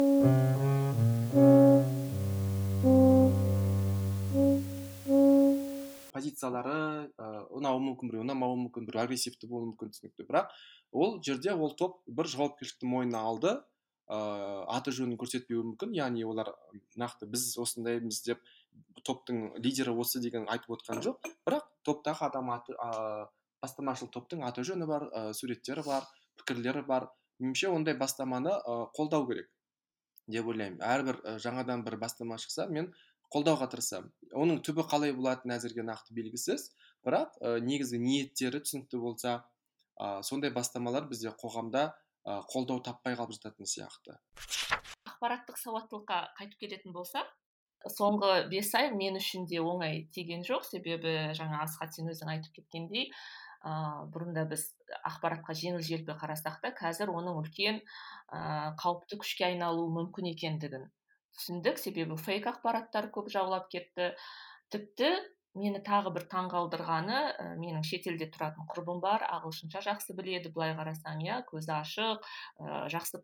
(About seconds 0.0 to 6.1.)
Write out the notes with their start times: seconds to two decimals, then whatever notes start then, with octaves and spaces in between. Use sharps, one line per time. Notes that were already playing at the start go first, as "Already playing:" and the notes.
Already playing: C#4
0.21 C3
0.59 C#3
0.96 A#2
1.34 C3 C#4
2.09 G2
2.84 C4
4.34 C#4
5.09 C#4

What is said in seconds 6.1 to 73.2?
позициялары ыыы ұнауы мүмкін біреу ұнамауы мүмкін біреу агрессивті болуы мүмкін түсінікті. Бірақ ол жерде ол топ бір жауапкершілікті мойнына алды ыыы аты жөнін көрсетпеуі мүмкін. Яғни олар нақты біз осындаймыз деп топтың лидері осы деген айтып отқан жоқ. Бірақ топтағы адам аты ыыы бастамашыл топтың аты жөні бар ә, суреттері бар пікірлері бар. Меніңше ондай бастаманы ә, қолдау керек деп ойлаймын. Әрбір жаңадан бір бастама шықса мен қолдауға тырысамын. Оның түбі қалай болатыны әзірге нақты белгісіз. Бірақ ә, негізгі ниеттері түсінікті болса ә, сондай бастамалар бізде қоғамда ә, қолдау таппай қалып сияқты. Ақпараттық сауаттылыққа қайтып келетін болсақ соңғы бес ай мен үшін де оңай тиген жоқ. Себебі жаңа асхат сен өзің айтып кеткендей ә, бұрында біз ақпаратқа жеңіл желпі қарасақ та қазір оның үлкен ә, қауіпті күшке айналуы мүмкін екендігін түсіндік. Себебі фейк ақпараттар көп жаулап кетті. Тіпті мені тағы бір таң қалдырғаны ә, менің шетелде тұратын құрбым бар ағылшынша жақсы біледі былай қарасаң иә көзі ашық ә, жақсы